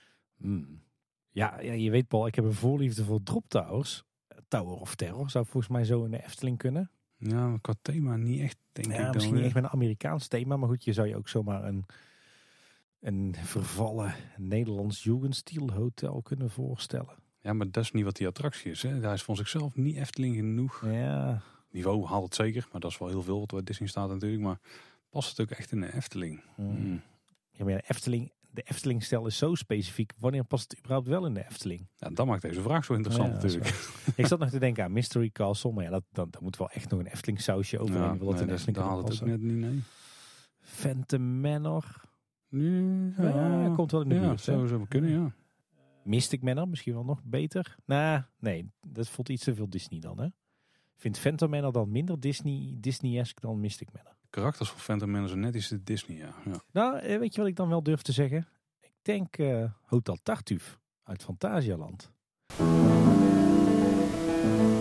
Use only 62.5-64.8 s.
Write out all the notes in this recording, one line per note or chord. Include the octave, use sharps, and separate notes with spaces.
E2 E3 E4
E3
A2
A3
G2 E4
E3
E4
A3
A3
E3
E3
E4
E3
A2 E4
A3